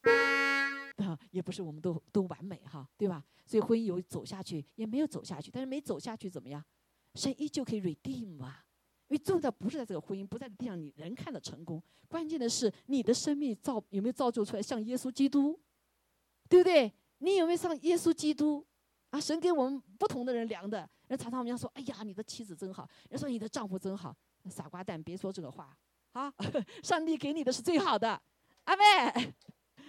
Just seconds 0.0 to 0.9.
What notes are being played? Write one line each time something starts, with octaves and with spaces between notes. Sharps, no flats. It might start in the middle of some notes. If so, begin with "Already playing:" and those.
C#4 A#4